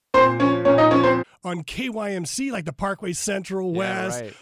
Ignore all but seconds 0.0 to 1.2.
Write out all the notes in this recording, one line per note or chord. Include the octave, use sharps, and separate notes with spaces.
A#2 C4 C5
F3 C#4 C#5
A#2 C#4 C#5
D#4 D#5
F3 C#4 C#5
C4 C5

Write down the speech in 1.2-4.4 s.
on KYMC, like the Parkway Central Yeah, West, right.